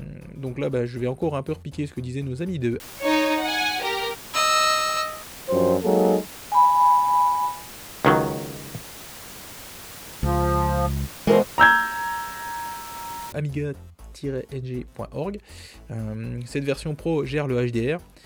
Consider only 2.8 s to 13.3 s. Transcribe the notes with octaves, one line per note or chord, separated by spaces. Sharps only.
D#4 C#5
F#5 G#5
G4 A#4
D#5 E6
F#2 F3 F#3 D4 G4 C5
F#3 G#3 A#3 D#4 G#4 A4
G#5 B5
C#2 D#3 F#3
C#2 F3
B2 E3 G#3 A#4 C5
A#5 E6 G6 G#6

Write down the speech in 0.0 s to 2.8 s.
donc là, bah, je vais encore un peu repiquer ce que disaient nos amis de